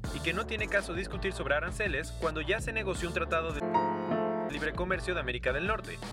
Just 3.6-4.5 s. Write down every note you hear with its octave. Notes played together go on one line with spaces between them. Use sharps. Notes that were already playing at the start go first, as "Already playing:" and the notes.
Already playing: G#2 F3 A3
G#2 A#5
F3 A3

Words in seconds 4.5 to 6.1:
libre comercio de América del Norte.